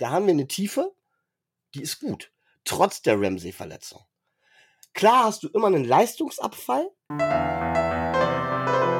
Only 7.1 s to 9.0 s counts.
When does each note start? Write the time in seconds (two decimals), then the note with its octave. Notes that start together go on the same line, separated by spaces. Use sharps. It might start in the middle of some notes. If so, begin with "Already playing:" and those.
Already playing: D3
7.19 E5
7.30 E2 F5
7.61 E2
7.75 E5
7.91 E2
8.14 C5
8.21 C3 D5
8.52 C3
8.67 B4
8.73 C5
8.82 F3 B4